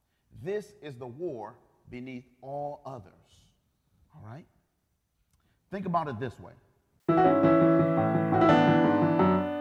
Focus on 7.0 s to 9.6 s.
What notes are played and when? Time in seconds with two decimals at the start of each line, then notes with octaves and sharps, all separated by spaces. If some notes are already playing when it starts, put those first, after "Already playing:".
7.08 E3 E4
7.17 F#4
7.24 G#2 C#4 E4
7.43 E3 C#4 E4
7.61 E3
7.79 E3
7.97 A2
8.15 E3
8.32 A2 F#4
8.41 E4
8.49 E3 B3 D4
8.68 E3
8.84 G#2
9.02 E3
9.19 F#2